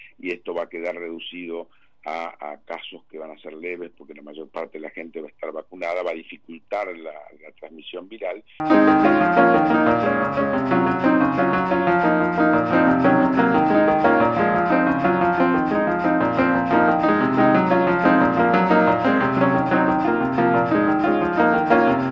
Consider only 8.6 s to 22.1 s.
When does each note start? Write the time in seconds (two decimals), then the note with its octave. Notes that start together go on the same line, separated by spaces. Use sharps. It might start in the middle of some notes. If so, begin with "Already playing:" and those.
Already playing: D#3
8.70 G#3 C4 D#4
8.87 D#3
9.03 G#3 C#4 F4
9.21 F3
9.37 A#3 C#4 F4
9.54 D#3
9.70 A#3 D#4
9.86 A#2
10.03 G#3 C#4
10.20 C#3
10.37 G#3 C#4
10.53 C3
10.71 F#3 C#4 F4
10.86 F#3
11.04 C4 D#4
11.20 C#3
11.38 F#3 C#4 F4
11.53 F#3
11.71 C#4 F4
11.87 F3
12.03 A#3 D#4
12.20 F3
12.38 A#3 D#4
12.53 A#2
12.70 F3 C4 D#4
12.87 C3
13.04 D#3 F#3 C#4
13.20 C3
13.37 F#3 A#3
13.54 D#3
13.70 G#3 D#4
13.88 D#3
14.04 A#3 C#4 F4
14.20 A#2
14.37 F3 G#3
14.54 F3
14.70 C4 D#4
14.87 C#3
15.04 F#3 C#4 F4
15.21 F3
15.38 C4 F4
15.54 D#3
15.71 G#3 D#4
15.87 F3
16.04 C4 D#4
16.20 A#2
16.37 F3 C4
16.54 A#2
16.71 F3 A#3 D#4
16.88 D#3
17.03 D#4
17.08 G#3
17.20 C3
17.37 D#3 G#3 D#4
17.54 F#3
17.70 C#4 F4
17.87 F3
18.04 G#3 C4 D#4
18.20 A#2
18.37 F3 A#3
18.54 F#3
18.70 A#3 D#4
18.87 A#2
19.04 G#3 C4
19.20 C3
19.37 F#3 C#4
19.54 D#3
19.71 F#3 C4 D#4
19.88 D#3
20.05 A#3 F4
20.21 C3
20.38 F3 A#3 F4
20.54 A#2
20.71 G#3 D#4
20.88 D#3
21.04 G#3 C#4 F4
21.21 F3
21.37 A#3 D#4
21.53 D#3
21.70 A#3 C#4 F4
21.87 C3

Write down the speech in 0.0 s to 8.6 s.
y esto va a quedar reducido a, casos que van a ser leves porque la mayor parte de la gente va a estar vacunada, va a dificultar la, transmisión viral